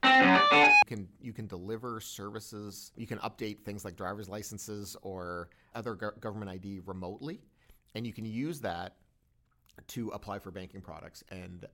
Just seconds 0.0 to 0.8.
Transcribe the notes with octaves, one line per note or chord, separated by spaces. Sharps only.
C4
F#2
D5
D3
G#5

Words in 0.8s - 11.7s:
can you can deliver services. You can update things like driver's licenses or other go- government ID remotely, and you can use that to apply for banking products and